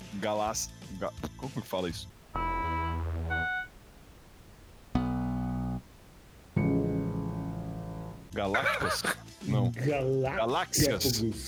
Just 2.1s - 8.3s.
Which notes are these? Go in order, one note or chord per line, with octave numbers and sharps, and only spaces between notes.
F1 E4
E2
F#5
B1 B3
A1 C#3 F3 G#3 C#7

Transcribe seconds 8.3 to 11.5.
Galácticas? Não. Galáxias.